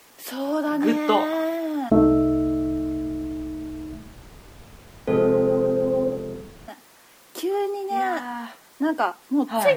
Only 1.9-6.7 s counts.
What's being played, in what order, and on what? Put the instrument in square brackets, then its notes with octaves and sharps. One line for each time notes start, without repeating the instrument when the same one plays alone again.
[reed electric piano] C2 A3 D#4 E5
[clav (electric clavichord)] C3 F3 G#3 [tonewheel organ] C4 [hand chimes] A4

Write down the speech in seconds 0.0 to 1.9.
そうだね。ぐっと。